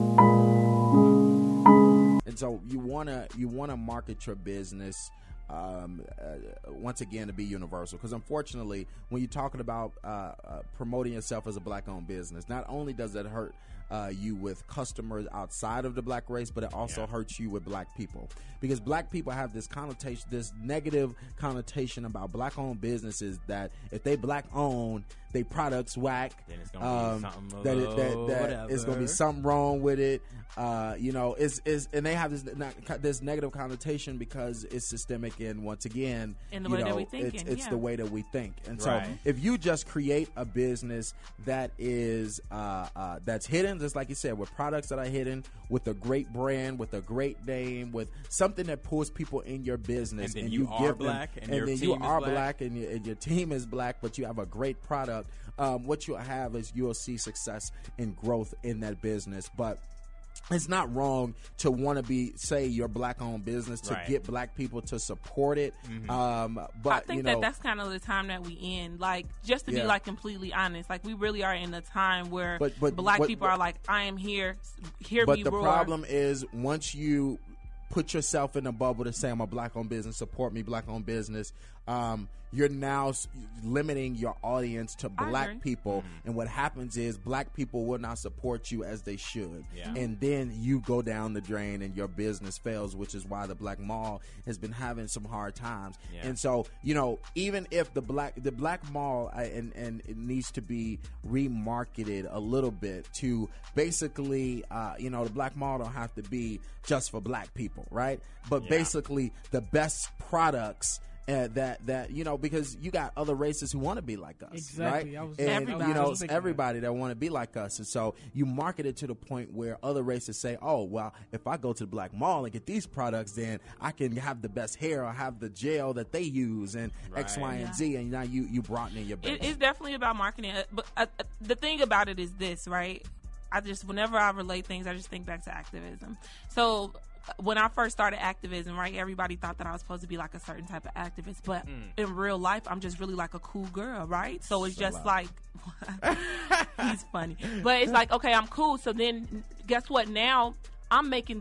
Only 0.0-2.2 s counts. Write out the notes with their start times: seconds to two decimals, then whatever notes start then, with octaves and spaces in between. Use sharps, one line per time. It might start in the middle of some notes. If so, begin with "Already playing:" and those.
Already playing: A#2 G#3
0.18 A#2 G#3 B5
0.92 C#3 G#3
1.65 C#3 G#3 B5